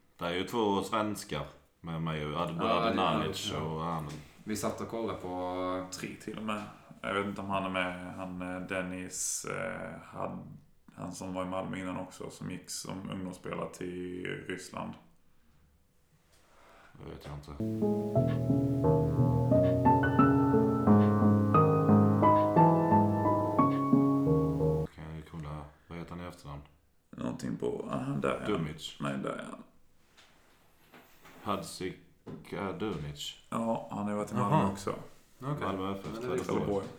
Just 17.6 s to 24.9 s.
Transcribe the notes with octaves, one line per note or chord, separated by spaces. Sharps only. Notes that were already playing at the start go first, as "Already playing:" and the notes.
Already playing: A2
G#3
E1 E5
C#3
D#2
E1
F#2 D#5
C#3 A5
F#6
C#3 E6
A3
G#2
G#2
D#3 D#6
G#2
D#4 B5
E3 A5
G#2 A5
D#4 B5
C#3 C#6
C#3
D#2
D#2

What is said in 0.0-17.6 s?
det är ju två svenskar med mig. Både Ja, sant, ja. och han. Vi satt och kollade på... Tre till och med. Jag vet inte om han är med. Han eh, Dennis eh, had, Han som var i Malmö innan också. Som gick som ungdomsspelare till Ryssland. Jag vet jag inte.